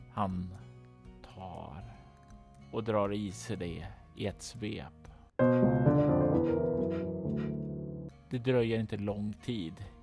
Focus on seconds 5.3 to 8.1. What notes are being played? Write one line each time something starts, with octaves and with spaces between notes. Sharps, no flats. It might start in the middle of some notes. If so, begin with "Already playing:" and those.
B2 C5
C#2
D3 D5
D5
F2 D5
C5
E2 B4
A#4
E3
B4
F#2
E3
D2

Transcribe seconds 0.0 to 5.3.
Han tar och drar i sig det i ett svep.